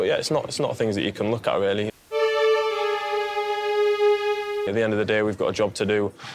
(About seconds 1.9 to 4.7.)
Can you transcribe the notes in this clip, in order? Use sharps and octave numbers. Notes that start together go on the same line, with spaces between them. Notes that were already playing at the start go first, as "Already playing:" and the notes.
A4 D5
G#4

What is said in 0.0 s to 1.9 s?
But yeah, it's not it's not things that you can look at really.